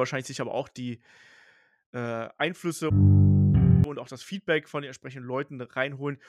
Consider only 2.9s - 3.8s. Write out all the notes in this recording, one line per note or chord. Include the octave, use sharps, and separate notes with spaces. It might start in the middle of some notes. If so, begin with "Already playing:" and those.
Already playing: G2 D3
F2 C3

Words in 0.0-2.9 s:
wahrscheinlich sich aber auch die äh, Einflüsse